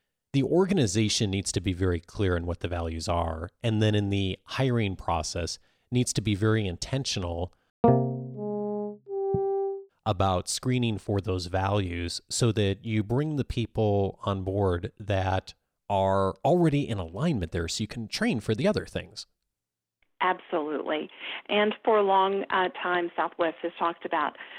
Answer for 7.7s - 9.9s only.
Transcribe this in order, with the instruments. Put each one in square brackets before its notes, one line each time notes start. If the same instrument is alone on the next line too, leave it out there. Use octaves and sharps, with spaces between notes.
[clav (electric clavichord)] C3 A#3
[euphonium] G#3
G4